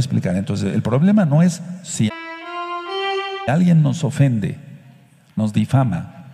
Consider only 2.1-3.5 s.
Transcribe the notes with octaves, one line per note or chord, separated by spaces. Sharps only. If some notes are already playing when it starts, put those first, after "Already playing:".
Already playing: E4
F4
G4